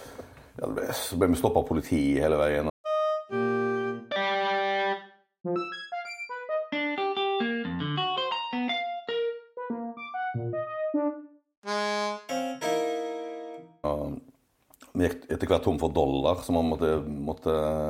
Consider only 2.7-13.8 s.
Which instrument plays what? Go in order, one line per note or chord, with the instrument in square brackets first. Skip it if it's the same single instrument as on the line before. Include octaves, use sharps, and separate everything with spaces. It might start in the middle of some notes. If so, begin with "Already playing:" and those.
[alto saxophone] D#5
[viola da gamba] A#2 [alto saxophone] G4
[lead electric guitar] G4 D5
[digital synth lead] F3
E6
G#6
F5
D7
B4
D#5
[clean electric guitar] D4
G4
G4
A#3
F2
D3
F#4
C5
A#5
B3
F5
A#4
[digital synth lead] B4
A#3
D6
F#5
A#2
D#5
D#5
D4
[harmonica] G#3
[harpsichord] C4 C#4 F5
A#3 D#4 E4 A#4